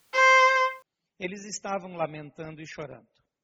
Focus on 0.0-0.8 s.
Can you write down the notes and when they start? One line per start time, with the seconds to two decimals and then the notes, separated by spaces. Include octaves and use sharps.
0.14 C5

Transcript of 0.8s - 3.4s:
Eles estavam lamentando e chorando.